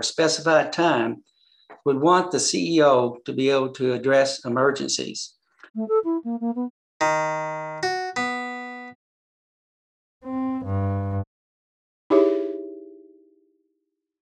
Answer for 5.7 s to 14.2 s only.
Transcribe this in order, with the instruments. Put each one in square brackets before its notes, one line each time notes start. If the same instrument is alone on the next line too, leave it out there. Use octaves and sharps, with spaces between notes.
[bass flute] A3
A4
E4
A#3
A#3
B3
[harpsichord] D#3
F#4
B3
[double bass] C4
G2
[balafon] D#4 E4 G4 G#4 C#5 E5